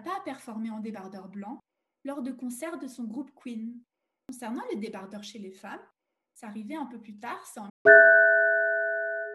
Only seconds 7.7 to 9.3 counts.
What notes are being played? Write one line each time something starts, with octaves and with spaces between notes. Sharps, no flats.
G#4 E5 F#6 G6 A6